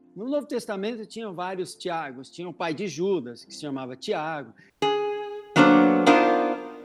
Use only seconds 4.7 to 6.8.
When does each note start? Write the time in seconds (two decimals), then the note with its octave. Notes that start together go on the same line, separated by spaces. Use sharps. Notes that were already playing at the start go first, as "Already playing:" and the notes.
4.82 G#4
5.56 F#3 A#3 B3 D4 A4 C5
6.06 B3 D4 D#4 F4 A#4 C5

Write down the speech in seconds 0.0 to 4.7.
No Novo Testamento tinha vários Tiagos. Tinha o pai de Judas, que se chamava Tiago.